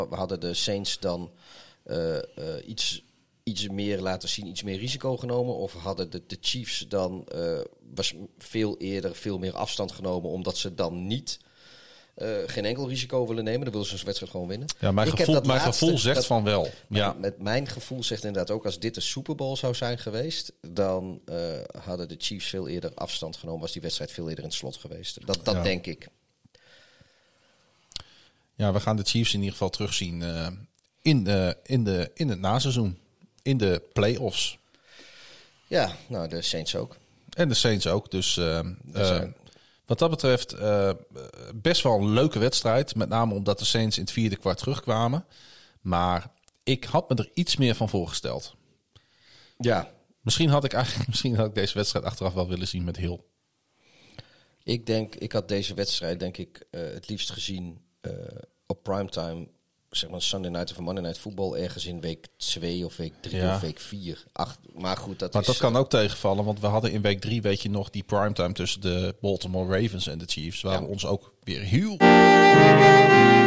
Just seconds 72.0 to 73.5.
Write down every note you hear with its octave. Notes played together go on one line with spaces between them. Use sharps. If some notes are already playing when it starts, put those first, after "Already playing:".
Already playing: F3 A#3 D4 G4
C3 D#3 G#3 D#4
G4
A#2 G#3 C4 F4 G4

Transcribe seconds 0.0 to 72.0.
hadden de Saints dan eh, eh, iets, iets meer laten zien, iets meer risico genomen? Of hadden de, de Chiefs dan was veel eerder veel meer afstand genomen, omdat ze dan niet eh, geen enkel risico willen nemen? Dan willen ze een wedstrijd gewoon winnen. Ja, mijn, Ik heb gevoel, dat mijn laatste- gevoel zegt dat- van wel. Ja, Met mijn gevoel zegt inderdaad ook, als dit een Super Bowl zou zijn geweest, dan eh, hadden de Chiefs veel eerder afstand genomen, was die wedstrijd veel eerder in het slot geweest. Dat, dat Ja. denk ik. ja, we gaan de Chiefs in ieder geval terugzien eh, in, de, in, de, in het naseizoen. In de playoffs. Ja, nou, de Saints ook. En de Saints ook. Dus eh, wat dat betreft eh, best wel een leuke wedstrijd. Met name omdat de Saints in het vierde kwart terugkwamen. Maar ik had me er iets meer van voorgesteld. Ja, Misschien had ik eigenlijk misschien had ik deze wedstrijd achteraf wel willen zien met Hill. Ik denk, ik had deze wedstrijd denk ik eh, het liefst gezien eh, op primetime, zeg maar Sunday night of Monday night voetbal ergens in week 2 of week 3 Ja. of week 4. Ach, maar goed, dat Maar is dat kan ook tegenvallen, want we hadden in week drie, weet je nog, die primetime tussen de Baltimore Ravens en de Chiefs. Waar Ja. we ons ook weer heel